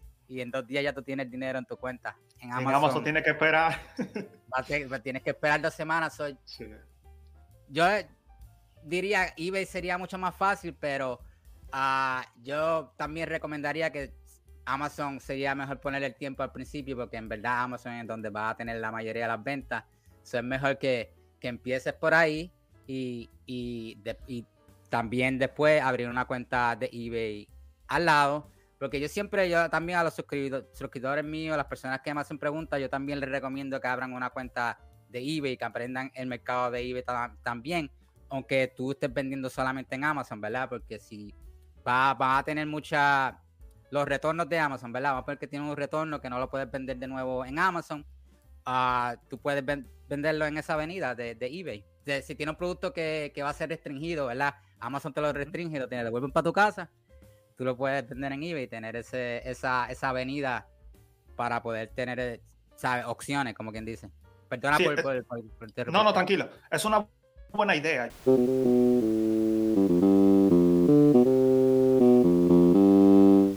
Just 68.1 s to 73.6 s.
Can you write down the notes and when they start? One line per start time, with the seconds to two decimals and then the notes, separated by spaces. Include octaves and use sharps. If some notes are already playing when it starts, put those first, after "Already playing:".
68.27 C3
68.37 B2
68.47 C3
68.65 B2
69.01 A2
69.76 G2
69.89 F2
70.01 G2
70.50 F2
70.88 D3
71.14 B2
71.25 C3
72.00 B2
72.24 F2
72.49 F2
72.74 G2